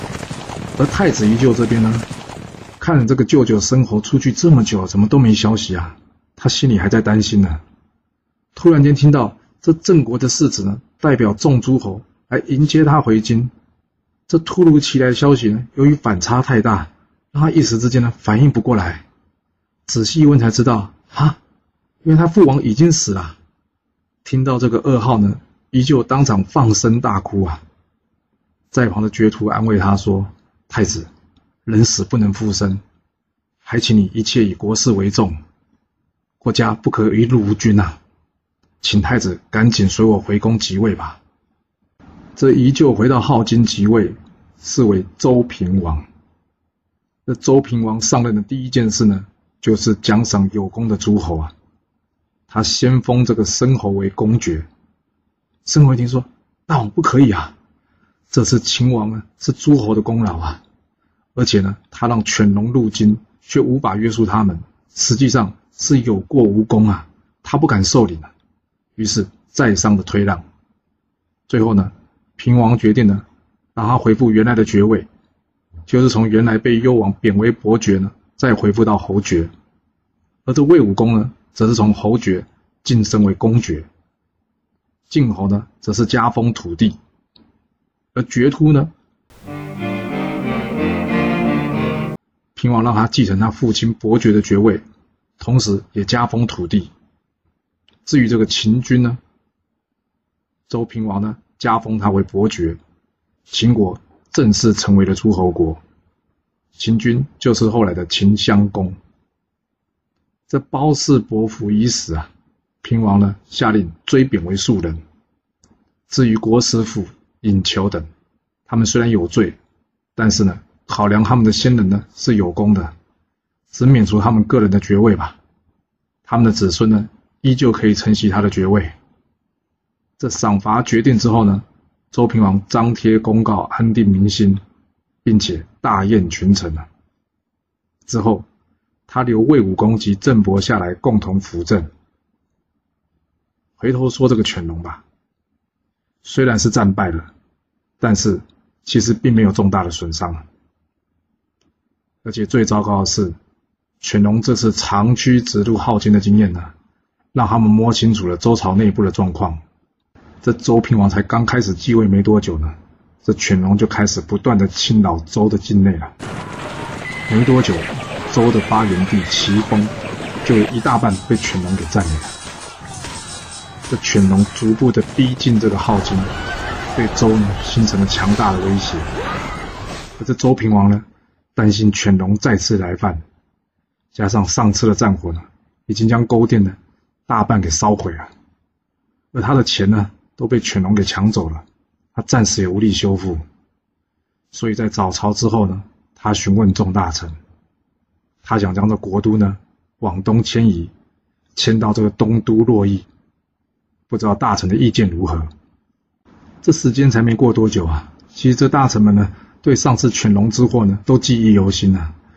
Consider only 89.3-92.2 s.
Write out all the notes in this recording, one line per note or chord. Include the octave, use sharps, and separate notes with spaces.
G2 D3 G3
A2 G3 D4 F4
D3 G3 C4 D#4
D2 C3 G3 A#3
F2 D#3 A3
D#2 D3 F3 A#3 F4
D#2 D3 A3
F2 C3 D#3 A3